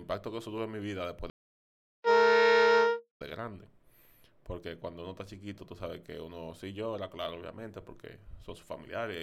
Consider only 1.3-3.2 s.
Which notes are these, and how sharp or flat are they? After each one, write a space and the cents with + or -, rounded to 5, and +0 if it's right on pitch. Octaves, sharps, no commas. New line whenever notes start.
A3 -20 A#4 +0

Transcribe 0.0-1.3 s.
impacto que eso tuvo en mi vida después